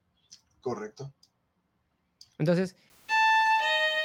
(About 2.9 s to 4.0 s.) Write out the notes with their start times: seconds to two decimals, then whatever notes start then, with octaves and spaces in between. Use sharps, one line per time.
3.09 A5
3.61 D#5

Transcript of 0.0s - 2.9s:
Correcto. Entonces,